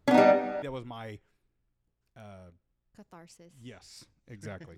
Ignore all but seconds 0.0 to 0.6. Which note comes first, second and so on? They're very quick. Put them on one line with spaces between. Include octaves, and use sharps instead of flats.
C#4 B3 D#4 G3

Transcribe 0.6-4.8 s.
That was my. Uh, Catharsis. yes, exactly.